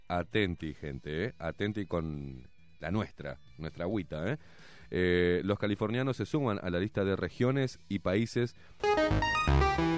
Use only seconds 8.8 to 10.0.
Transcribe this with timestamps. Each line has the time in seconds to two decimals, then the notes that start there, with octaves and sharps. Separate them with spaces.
8.84 G#4
8.97 D#4
9.11 G#1
9.22 A#5
9.35 D#6
9.48 C#2
9.61 G4
9.78 E3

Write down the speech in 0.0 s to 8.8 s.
Atenti, gente, ¿eh? atenti con la nuestra, nuestra agüita. ¿eh? Eh, los californianos se suman a la lista de regiones y países